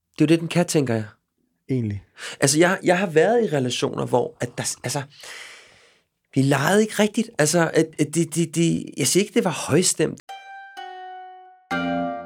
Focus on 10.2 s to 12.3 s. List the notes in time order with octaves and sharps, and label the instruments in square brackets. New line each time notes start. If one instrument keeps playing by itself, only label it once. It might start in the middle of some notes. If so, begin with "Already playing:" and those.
[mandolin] G5
F#4
[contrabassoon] F2 [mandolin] A#3 D5 F5 [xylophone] G5 F6 G6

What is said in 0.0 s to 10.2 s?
er jo det, den kan, tænker jeg. egentlig. Altså, jeg, jeg har været i relationer, hvor at der, altså, vi legede ikke rigtigt. Altså, at, at de, de, de, jeg siger ikke, det var højstemt.